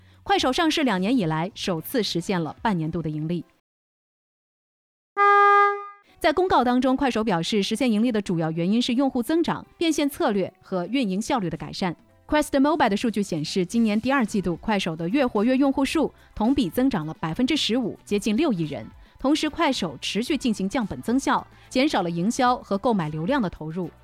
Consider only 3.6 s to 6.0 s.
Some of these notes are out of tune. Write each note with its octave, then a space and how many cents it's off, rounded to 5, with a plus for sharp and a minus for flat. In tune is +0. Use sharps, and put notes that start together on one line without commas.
G#4 -40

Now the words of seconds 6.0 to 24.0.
在公告当中，快手表示，实现盈利的主要原因是用户增长、变现策略和运营效率的改善。Quest Mobile 的数据显示，今年第二季度，快手的月活跃用户数同比增长了百分之十五，接近六亿人。同时，快手持续进行降本增效，减少了营销和购买流量的投入。